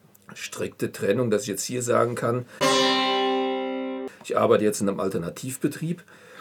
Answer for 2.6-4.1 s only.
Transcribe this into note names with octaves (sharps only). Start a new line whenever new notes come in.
G3 C4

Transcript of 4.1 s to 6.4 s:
ich arbeite jetzt in einem Alternativbetrieb